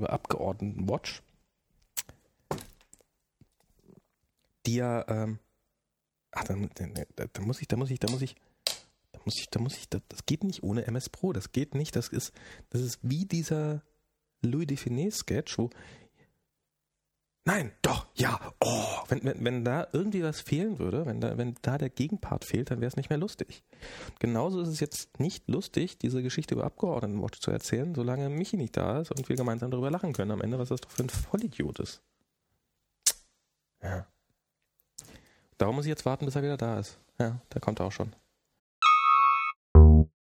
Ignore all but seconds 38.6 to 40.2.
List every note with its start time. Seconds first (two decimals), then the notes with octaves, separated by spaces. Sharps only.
38.82 C#6 D#6 E6
39.75 D#2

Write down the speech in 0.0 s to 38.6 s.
über Abgeordnetenwatch. Die ja, ähm, ach, da, da, da muss ich, da muss ich, da muss ich, da muss ich, da muss ich, das, das geht nicht ohne MS Pro, das geht nicht, das ist, das ist wie dieser Louis Define Sketch, wo Nein, doch, ja. Oh, wenn, wenn, wenn da irgendwie was fehlen würde, wenn da, wenn da der Gegenpart fehlt, dann wäre es nicht mehr lustig. Genauso ist es jetzt nicht lustig, diese Geschichte über Abgeordnetenwatch zu erzählen, solange Michi nicht da ist und wir gemeinsam darüber lachen können am Ende, was das doch für ein Vollidiot ist. Ja. Darum muss ich jetzt warten, bis er wieder da ist. Ja, der kommt auch schon.